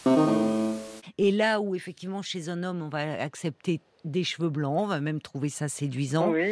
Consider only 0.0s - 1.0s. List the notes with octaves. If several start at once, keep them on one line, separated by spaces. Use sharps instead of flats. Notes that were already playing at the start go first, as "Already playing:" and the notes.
C3
D#3
A2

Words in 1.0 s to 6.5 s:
Et là où effectivement chez un homme on va accepter des cheveux blancs, on va même trouver ça séduisant.